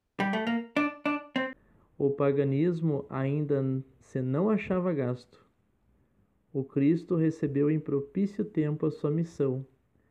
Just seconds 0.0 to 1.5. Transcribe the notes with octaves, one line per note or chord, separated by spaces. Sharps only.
G3
A3
A#3
D4
D4
C4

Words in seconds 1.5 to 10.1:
O paganismo ainda se não achava gasto. O Cristo recebeu em propício tempo a sua missão.